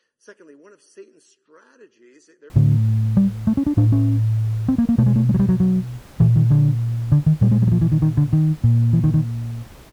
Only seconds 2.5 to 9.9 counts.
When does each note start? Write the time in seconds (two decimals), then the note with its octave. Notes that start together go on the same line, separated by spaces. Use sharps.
2.56 A2 D3
3.17 G3
3.47 A3
3.57 C#4
3.66 D4
3.77 A2 D4
3.92 C#4
4.68 C4
4.78 A#3
4.89 A#3
4.98 B2 A3
5.06 G#3
5.16 A3
5.29 G#3
5.34 F#3
5.39 G3
5.49 F#3
5.60 F#3
6.20 A#2 E3
6.36 D#3
6.50 D3
7.12 D3
7.26 D#3
7.41 A#2 G3
7.51 G#3
7.62 G3
7.67 F#3
7.72 F3
7.81 E3
7.92 D#3
8.02 D#3
8.17 D3
8.33 D#3
8.64 A#2
8.93 E3
9.04 D#3
9.14 D#3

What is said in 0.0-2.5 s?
Secondly, one of Satan's strategies, there